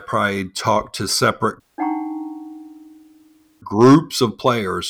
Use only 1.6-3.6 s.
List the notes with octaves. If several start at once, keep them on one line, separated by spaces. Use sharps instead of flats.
D4 D#4 F#5 G5 A#5 C#6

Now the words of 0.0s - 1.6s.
probably talked to separate